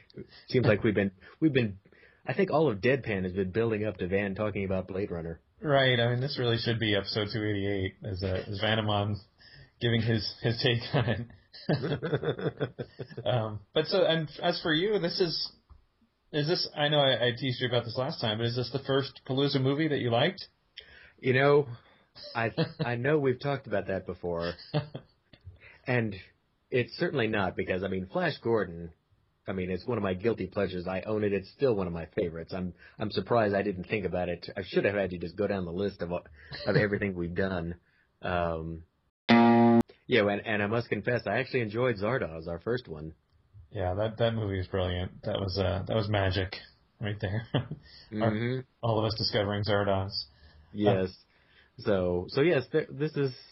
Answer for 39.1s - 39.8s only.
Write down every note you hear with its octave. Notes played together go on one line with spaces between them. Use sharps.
A#2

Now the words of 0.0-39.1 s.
Seems like we've been we've been I think all of Deadpan has been building up to Van talking about Blade Runner. Right. I mean, this really should be episode 288 as, uh, as Vanamon giving his, his take on it. um, but so, and as for you, this is, is this, I know I, I teased you about this last time, but is this the first Palooza movie that you liked? You know, I, I know we've talked about that before. and it's certainly not because, I mean, Flash Gordon I mean, it's one of my guilty pleasures. I own it. It's still one of my favorites. I'm I'm surprised I didn't think about it. I should have had you just go down the list of of everything we've done. Um,